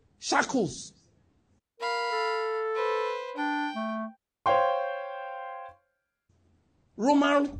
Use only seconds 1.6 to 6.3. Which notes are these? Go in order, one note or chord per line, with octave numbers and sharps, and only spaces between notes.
A#4 F5 B5
A4
B4 C5
D4 G5
A3
C5 C#5 F5 G5 C6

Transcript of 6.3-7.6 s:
Roman